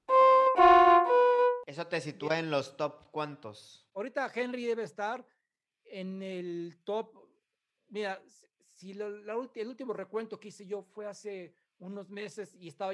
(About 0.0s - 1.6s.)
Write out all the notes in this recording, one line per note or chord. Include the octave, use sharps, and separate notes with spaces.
C5
F4 F#4
B4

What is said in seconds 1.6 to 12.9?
eso te sitúa en los top cuántos. Ahorita Henry debe estar en el top. Mira, si- lo- la ulti- el último recuento que hice yo fue hace unos meses y estaba